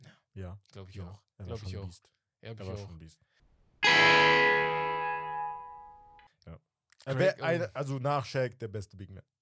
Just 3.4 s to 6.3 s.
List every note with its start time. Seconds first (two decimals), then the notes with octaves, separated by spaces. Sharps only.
3.84 G#4 B4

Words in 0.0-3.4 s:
Ja. Glaube ich ja. auch. Er war Glaube schon ich ein auch. Beast. Er glaub war schon ein Beast.